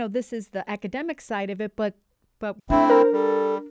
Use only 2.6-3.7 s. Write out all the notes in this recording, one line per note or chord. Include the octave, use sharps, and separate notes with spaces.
A3 C4 D4 E4 E5
A#4 C5
G3 A4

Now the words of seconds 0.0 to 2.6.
know this is the academic side of it, but but